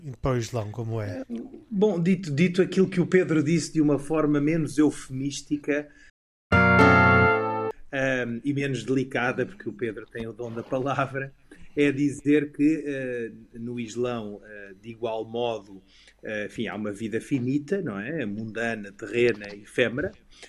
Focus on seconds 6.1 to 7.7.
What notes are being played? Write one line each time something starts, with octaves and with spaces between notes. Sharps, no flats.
F#2 B2 F#3 A#4 D5 F5
A2 C4 C#4 A4